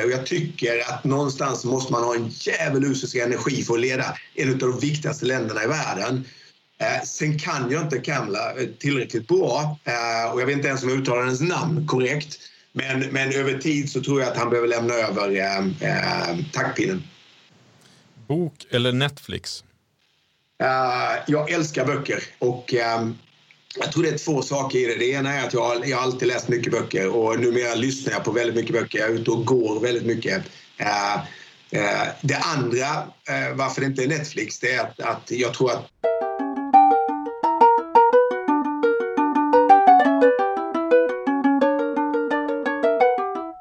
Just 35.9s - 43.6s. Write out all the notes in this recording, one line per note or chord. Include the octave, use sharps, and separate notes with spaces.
A#4 E5
G4
C#4
C#4
D4 G5
A#4
D4
A#4
E4 A#5
A#4 A#5
E4
A#4 A#5
B4 B5
F#4
D4
D4
A#4
F#4
D4
D4
B4 A#5
G4 G5
C#4 F#5
D5
C#4 E5
B4 D5
G4
E4
E4
B4
F#4
C#4
C#4
D4 C#5
A#4
D4
A#4
D4 D5
A#4 C#5
D4 C#5
A#4 E5
B4 F#5
G4
E4